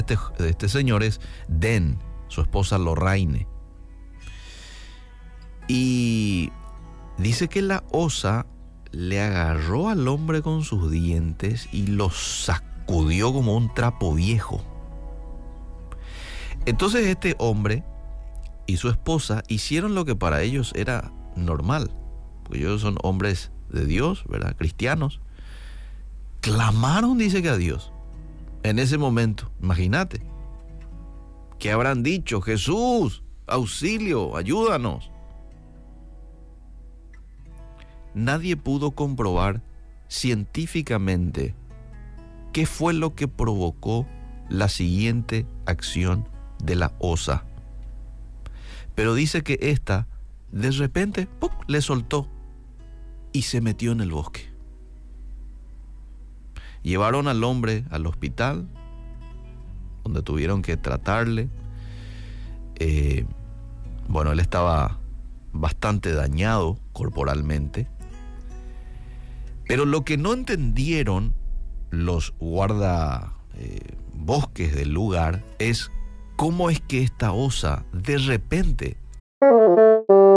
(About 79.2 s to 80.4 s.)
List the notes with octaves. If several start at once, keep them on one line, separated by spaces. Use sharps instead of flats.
C#4
A#3
A3
F3
A3
G3